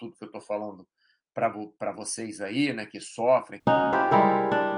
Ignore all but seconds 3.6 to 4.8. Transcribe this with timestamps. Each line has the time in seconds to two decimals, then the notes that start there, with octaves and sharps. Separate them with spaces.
3.67 C#4 D#4 F#4
3.92 E4 F4 G4 C5
4.11 G3 G#3 E4 A#4
4.52 D4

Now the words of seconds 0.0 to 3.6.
tudo que eu estou falando para vocês aí, né, que sofrem,